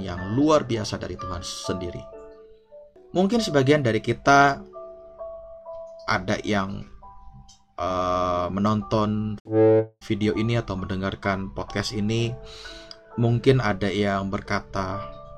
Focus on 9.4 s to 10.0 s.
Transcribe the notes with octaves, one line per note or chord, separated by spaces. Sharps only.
A2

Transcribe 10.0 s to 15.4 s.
video ini atau mendengarkan podcast ini, mungkin ada yang berkata,